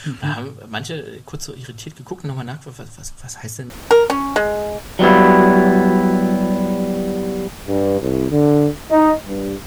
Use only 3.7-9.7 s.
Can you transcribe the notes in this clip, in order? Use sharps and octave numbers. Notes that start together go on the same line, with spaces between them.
A#4
C#4
G#3
F#3 G3 B3 E4
G2
C2
D3
D#4
G2